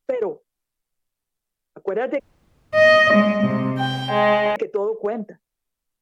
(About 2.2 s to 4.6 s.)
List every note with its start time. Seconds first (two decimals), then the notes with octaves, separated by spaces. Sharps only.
2.75 D#5
3.14 G#3
3.44 C3
3.78 G5
4.11 G#3